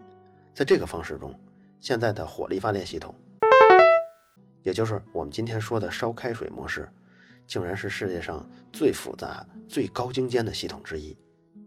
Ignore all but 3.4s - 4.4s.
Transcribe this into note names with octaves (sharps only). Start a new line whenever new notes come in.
A4
C5
A4
F#4
E5